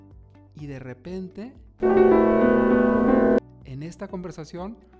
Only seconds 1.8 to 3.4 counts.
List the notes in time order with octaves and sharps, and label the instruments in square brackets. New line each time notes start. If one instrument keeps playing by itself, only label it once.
[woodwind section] C2 B2 A3 [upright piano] F#4
[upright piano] G4
F#4
E4
B3
B3
B3
C4
B3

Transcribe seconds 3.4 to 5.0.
en esta conversación,